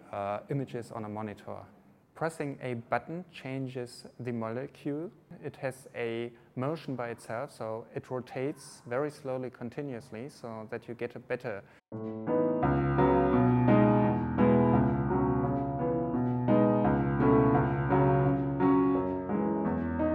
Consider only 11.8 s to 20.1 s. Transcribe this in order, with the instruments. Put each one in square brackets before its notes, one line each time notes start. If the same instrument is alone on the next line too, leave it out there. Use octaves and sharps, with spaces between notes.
[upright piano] A2
E3 B3 D#4
C#2
C#3 F#3 B3
B2
G#3 D#4
E2
B2 G#3 B3 E4
C#2
B2 F#3 C#4
C#3
E3 B3
B2
G#3 B3 D#4
C#2
B2 A3 C#4 E4
C#2
C#3 F#3 C#4
C#3
F#3 C#4
F#2
G#3
E3
E2
D#4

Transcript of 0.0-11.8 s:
uh, images on a monitor. Pressing a button changes the molecule. It has a motion by itself, so it rotates very slowly continuously so that you get a better